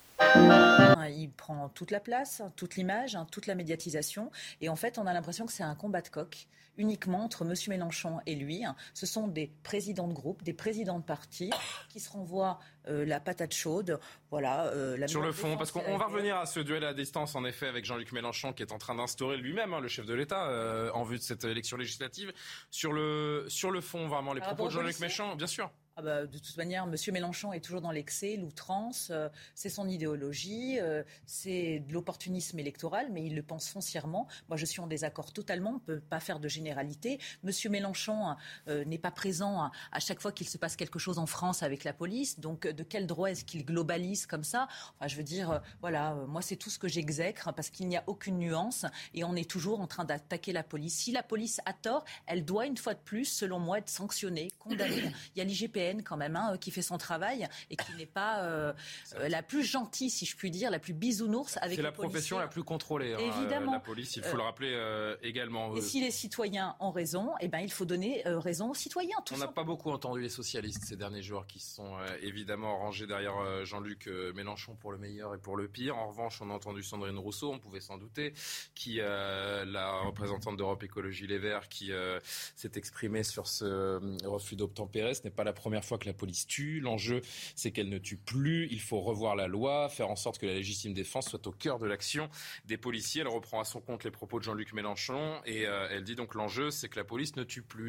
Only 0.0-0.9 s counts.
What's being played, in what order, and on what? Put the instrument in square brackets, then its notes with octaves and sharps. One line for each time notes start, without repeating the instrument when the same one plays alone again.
[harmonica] C5 D#5 G5
[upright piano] F3 A#3 D#4
[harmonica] D5 F5
[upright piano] C3 [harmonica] G4 D5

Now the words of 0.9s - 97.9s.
Hein. Il prend toute la place, toute l'image, hein, toute la médiatisation. Et en fait, on a l'impression que c'est un combat de coq uniquement entre M. Mélenchon et lui. Hein. Ce sont des présidents de groupe, des présidents de parti qui se renvoient la patate chaude. Voilà. La sur le fond, parce qu'on va revenir à ce duel à distance, en effet, avec Jean-Luc Mélenchon, qui est en train d'instaurer lui-même, le chef de l'État euh, en vue de cette élection législative. Sur le, sur le fond, vraiment, les propos de Jean-Luc Mélenchon, bien sûr. Ah bah, de toute manière, M. Mélenchon est toujours dans l'excès, l'outrance, euh, c'est son idéologie, euh, c'est de l'opportunisme électoral, mais il le pense foncièrement. Moi, je suis en désaccord totalement, on ne peut pas faire de généralité. M. Mélenchon euh, n'est pas présent à, chaque fois qu'il se passe quelque chose en France avec la police, donc de quel droit est-ce qu'il globalise comme ça? Enfin, je veux dire, voilà, moi, c'est tout ce que j'exècre, parce qu'il n'y a aucune nuance, et on est toujours en train d'attaquer la police. Si la police a tort, elle doit, une fois de plus, selon moi, être sanctionnée, condamnée. Il y a quand même, hein, qui fait son travail et qui n'est pas euh, euh, la plus gentille, si je puis dire, la plus bisounours avec C'est la profession la plus contrôlée. Hein, Évidemment. la police, il faut le rappeler euh, également. Et si les citoyens ont raison, eh ben, il faut donner raison aux citoyens. On n'a pas beaucoup entendu les socialistes ces derniers jours qui sont évidemment rangés derrière Jean-Luc Mélenchon pour le meilleur et pour le pire. En revanche, on a entendu Sandrine Rousseau, on pouvait s'en douter, qui la représentante d'Europe Écologie Les Verts, qui s'est exprimée sur ce refus d'obtempérer. Ce n'est pas la première première fois que la police tue. L'enjeu, c'est qu'elle ne tue plus. Il faut revoir la loi, faire en sorte que la légitime défense soit au cœur de l'action des policiers. Elle reprend à son compte les propos de Jean-Luc Mélenchon et euh, elle dit donc l'enjeu, c'est que la police ne tue plus.